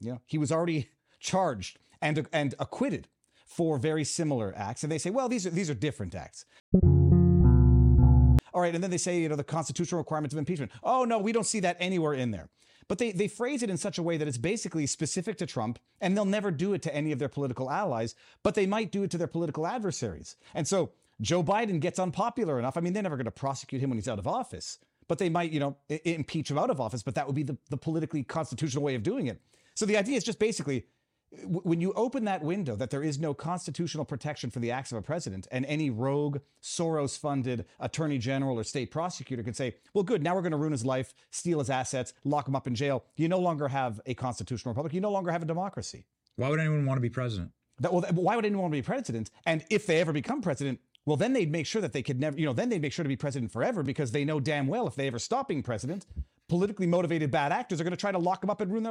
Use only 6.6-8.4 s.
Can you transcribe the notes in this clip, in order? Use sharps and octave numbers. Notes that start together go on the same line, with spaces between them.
F#3
F2 C#3 F3
F3
C#2 B2
C#2 B2